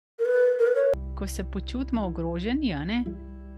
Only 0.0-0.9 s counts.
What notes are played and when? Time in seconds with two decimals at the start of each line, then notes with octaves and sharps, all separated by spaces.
0.19 A#4
0.25 B4
0.59 A#4
0.67 B4
0.75 C#5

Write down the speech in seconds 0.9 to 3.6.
ko se počutimo ogroženi, ne,